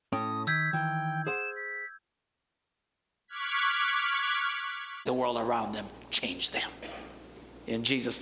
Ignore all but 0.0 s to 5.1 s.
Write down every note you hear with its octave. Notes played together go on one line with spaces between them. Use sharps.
A2 C#4 G5 D#6
D#3 E6 G6 G#6 B6
D#3 E3 G5
G#4 C5 F#5 E7
B6
C#6 D6 F6 F#6 G#6 B6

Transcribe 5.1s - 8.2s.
the world around them change them. In Jesus'